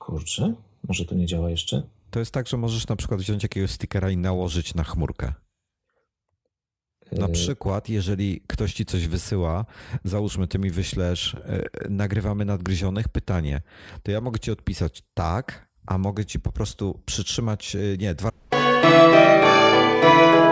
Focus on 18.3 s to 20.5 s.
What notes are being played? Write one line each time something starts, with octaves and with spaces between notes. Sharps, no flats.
B3 C#5
E3 E5
G3 D#5
A2 D5
B3
E3 B4
G#3